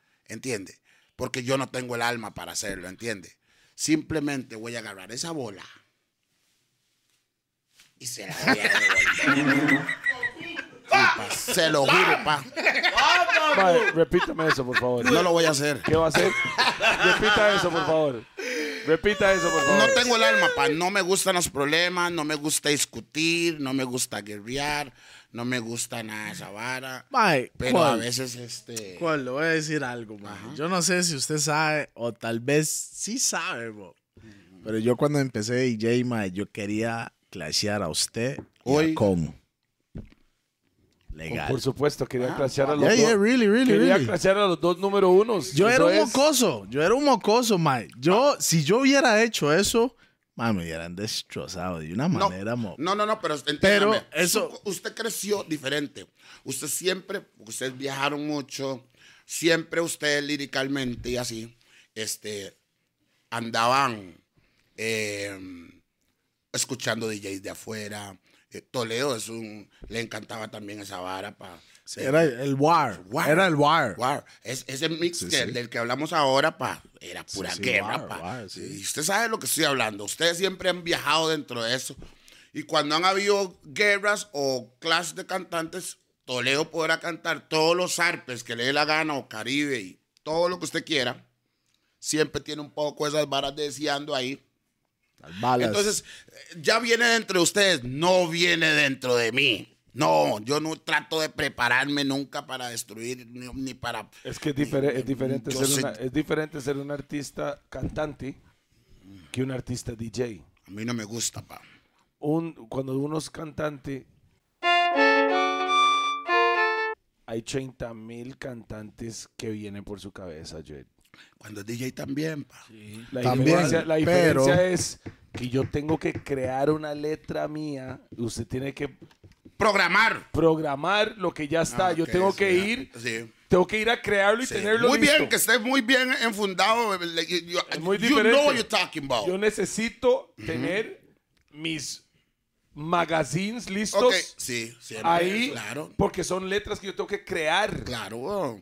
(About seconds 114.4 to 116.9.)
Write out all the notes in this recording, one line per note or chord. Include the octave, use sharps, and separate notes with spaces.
F4 F5
C#4 A4
F#4 D6
D6
F4 A#4
A4